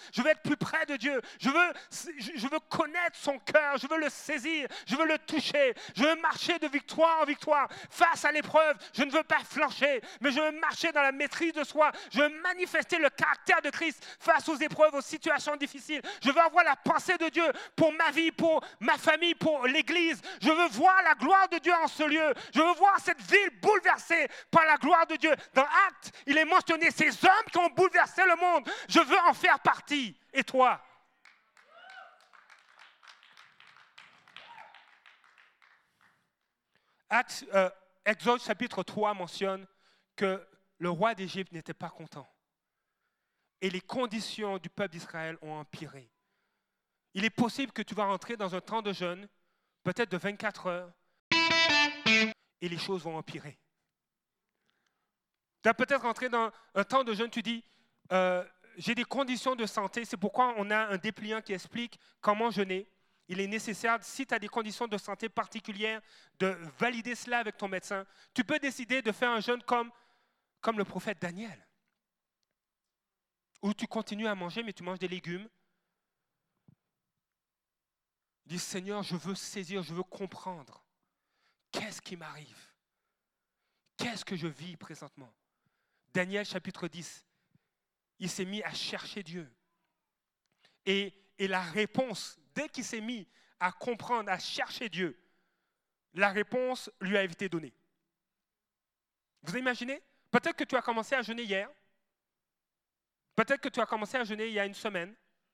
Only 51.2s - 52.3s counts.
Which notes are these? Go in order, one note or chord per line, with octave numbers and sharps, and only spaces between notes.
E4
E4
D4
A3